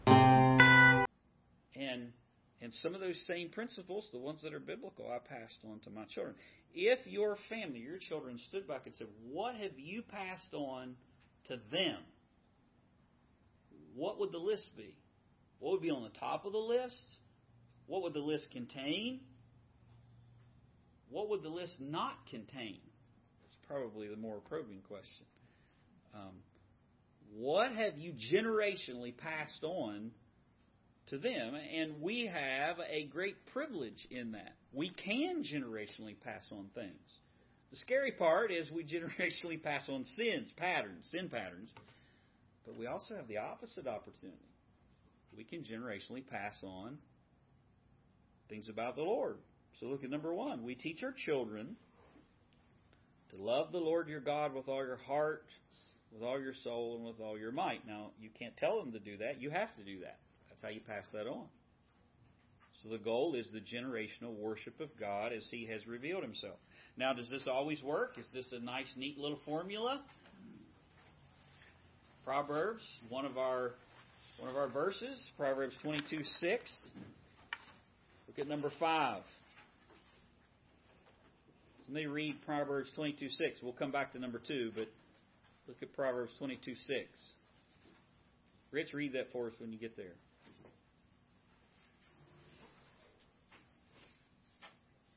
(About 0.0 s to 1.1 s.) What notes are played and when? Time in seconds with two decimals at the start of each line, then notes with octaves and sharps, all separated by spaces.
0.07 C3 C4
0.60 B4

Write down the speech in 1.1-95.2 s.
And and some of those same principles, the ones that are biblical, I passed on to my children. If your family, your children stood back and said, What have you passed on to them? What would the list be? What would be on the top of the list? What would the list contain? What would the list not contain? It's probably the more probing question. Um, what have you generationally passed on to them? And we have a great privilege in that. We can generationally pass on things. The scary part is we generationally pass on sins, patterns, sin patterns, but we also have the opposite opportunity. We can generationally pass on things about the Lord. So look at number one. We teach our children to love the Lord your God with all your heart, with all your soul and with all your might. Now, you can't tell them to do that. You have to do that. That's how you pass that on. So the goal is the generational worship of God as He has revealed Himself. Now, does this always work? Is this a nice, neat little formula? Proverbs, one of our one of our verses, Proverbs twenty two six. Look at number five. So let me read Proverbs twenty two six. We'll come back to number two, but look at Proverbs twenty two six. Rich, read that for us when you get there.